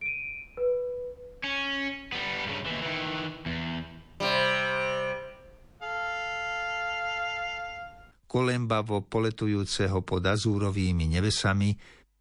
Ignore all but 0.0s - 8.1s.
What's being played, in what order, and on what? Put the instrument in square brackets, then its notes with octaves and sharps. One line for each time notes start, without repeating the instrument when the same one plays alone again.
[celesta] D7 D#7
B4
[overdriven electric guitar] C#4
G3 B3
G2 C#3
D#2 E3
D#3 E3
E2
[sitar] C3 G3
[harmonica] A4 F5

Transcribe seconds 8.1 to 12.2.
kolembavo poletujúceho pod azúrovými nebesami,